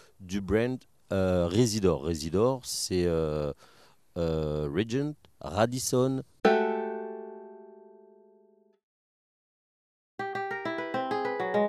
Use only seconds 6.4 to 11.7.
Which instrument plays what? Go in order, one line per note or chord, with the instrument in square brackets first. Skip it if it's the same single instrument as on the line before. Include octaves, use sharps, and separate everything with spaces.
[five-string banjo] G#3 A3 F#4 G4 A4
[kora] G4
G4
A#4
E4
B4
C4
G#4
B4
F#3
G#3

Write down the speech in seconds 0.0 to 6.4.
du brand euh, Residor. Residor, c'est euh, euh, Regent, Radisson,